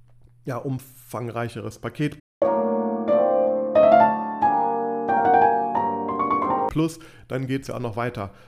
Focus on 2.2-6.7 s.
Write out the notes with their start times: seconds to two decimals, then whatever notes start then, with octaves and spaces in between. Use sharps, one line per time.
2.42 A2 F#3 A#3 D4 C#5
3.08 D3 F3 A3 C4 D5
3.75 D3 F#3 A3 D4 D#5
3.83 E5
3.92 F5
4.00 A5
4.41 D3 G3 A#3 D4 G#5
5.08 A#2 F#3 A#3 G5
5.16 F5
5.25 F#5
5.34 G5
5.41 G#5
5.75 G2 D3 F#3 A#5
6.08 C6
6.19 C#6
6.30 C#6
6.42 G#2 D#3 G3 C4 C6
6.50 A#5